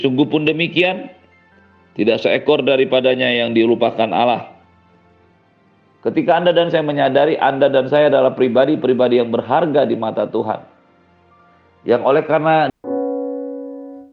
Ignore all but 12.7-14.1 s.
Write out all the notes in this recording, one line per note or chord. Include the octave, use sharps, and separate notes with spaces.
B3 C#4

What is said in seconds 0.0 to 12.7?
sungguh pun demikian, tidak seekor daripadanya yang dilupakan Allah. Ketika Anda dan saya menyadari Anda dan saya adalah pribadi-pribadi yang berharga di mata Tuhan yang oleh karena